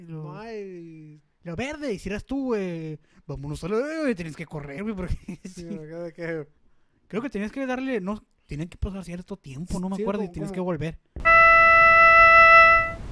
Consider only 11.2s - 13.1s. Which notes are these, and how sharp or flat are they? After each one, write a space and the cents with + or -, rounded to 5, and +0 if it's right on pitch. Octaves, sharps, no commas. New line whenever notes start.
E5 +10